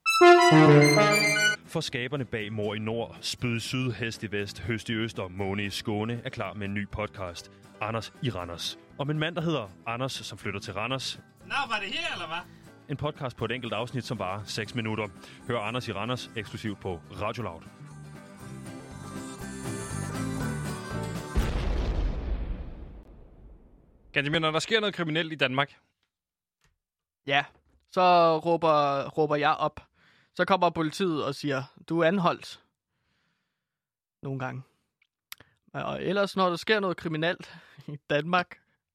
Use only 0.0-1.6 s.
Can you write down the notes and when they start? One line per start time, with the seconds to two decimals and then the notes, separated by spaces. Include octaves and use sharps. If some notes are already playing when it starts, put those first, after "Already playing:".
0.06 E6
0.21 F4
0.38 B5
0.51 D#3
0.66 D3
0.81 C7
0.96 G#3
1.10 D7
1.22 C7
1.35 F#6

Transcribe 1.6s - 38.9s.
For skaberne bag Mor i Nord, Spyd i Syd, Hest i Vest, Høst i Øst og Måne i Skåne er klar med en ny podcast. Anders i Randers. Om en mand, der hedder Anders, som flytter til Randers. Nå, var det her, eller hvad? En podcast på et enkelt afsnit, som varer 6 minutter. Hør Anders i Randers eksklusivt på Radio Loud. Ganske når der sker noget kriminelt i Danmark, Ja, så råber, råber jeg op. Så kommer politiet og siger, du er anholdt. Nogle gange. Og ellers, når der sker noget kriminelt i Danmark,